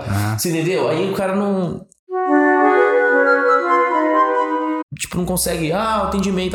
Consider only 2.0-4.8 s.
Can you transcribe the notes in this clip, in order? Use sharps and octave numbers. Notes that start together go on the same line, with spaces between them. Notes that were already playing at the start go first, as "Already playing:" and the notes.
F#4
D4
F#4
G#4
B4
B4
C#4
B4 F6
B4 E6
F4
C6
B4
D#4 B5
G4 C6
B4
B5
D#4
D#4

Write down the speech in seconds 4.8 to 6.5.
Tipo, não consegue. Ah, o atendimento.